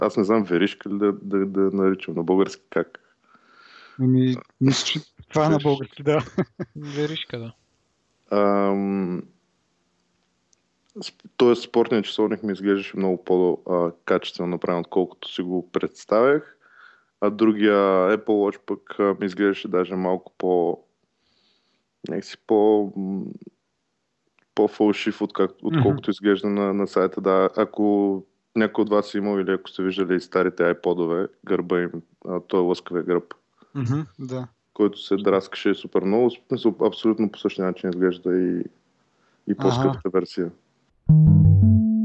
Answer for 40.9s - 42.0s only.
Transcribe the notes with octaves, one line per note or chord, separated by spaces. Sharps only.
D#3
G2
G2
A3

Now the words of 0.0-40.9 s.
Аз не знам веришка ли да, да, да наричам на български как. Ами, мисля, че това е на български, да. Веришка, да. Ам, Тоест спортният часовник ми изглеждаше много по-качествено направен, отколкото си го представях. А другия Apple Watch пък ми изглеждаше даже малко по... някакси по... по-фалшив, откак, отколкото изглежда на, на сайта. Да, ако някой от вас е имал или ако сте виждали старите iPod-ове, гърба им, а, той е лъскавия гръб, Мгм, да. който се драскаше супер много. Смисъл, абсолютно по същия начин изглежда и, и по-скъпата версия.